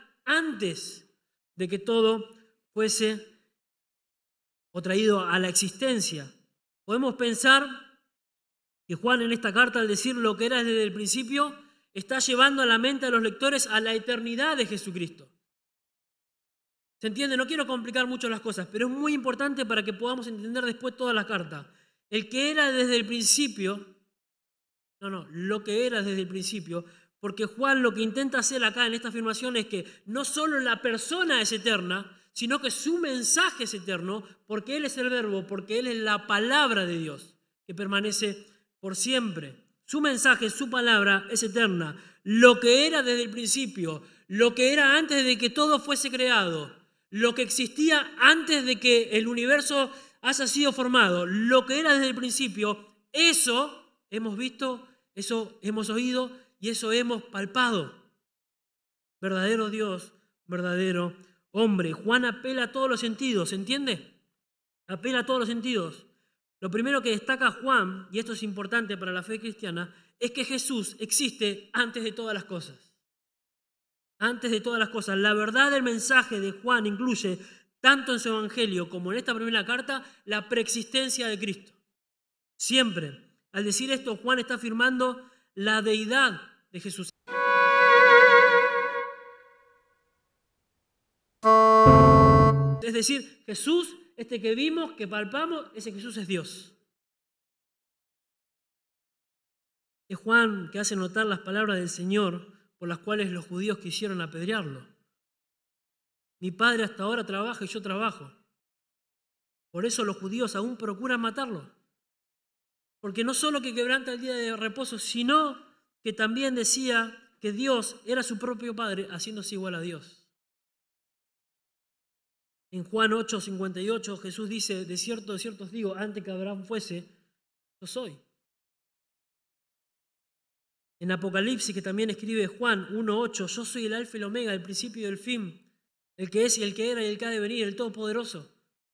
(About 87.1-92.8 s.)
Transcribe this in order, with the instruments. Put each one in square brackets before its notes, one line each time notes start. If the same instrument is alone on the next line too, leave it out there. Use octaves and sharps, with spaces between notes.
[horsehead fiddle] B4 C#5
[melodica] A3
[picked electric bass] F#1 D#2 C4 [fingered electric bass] C#3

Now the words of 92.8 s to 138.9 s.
Es decir, Jesús, este que vimos, que palpamos, ese Jesús es Dios. Es Juan que hace notar las palabras del Señor por las cuales los judíos quisieron apedrearlo. Mi padre hasta ahora trabaja y yo trabajo. Por eso los judíos aún procuran matarlo. Porque no solo que quebranta el día de reposo, sino que también decía que Dios era su propio Padre, haciéndose igual a Dios. En Juan 8, 58, Jesús dice, de cierto, de cierto os digo, antes que Abraham fuese, yo soy. En Apocalipsis, que también escribe Juan 1.8, yo soy el alfa y el omega, el principio y el fin, el que es y el que era y el que ha de venir, el todopoderoso.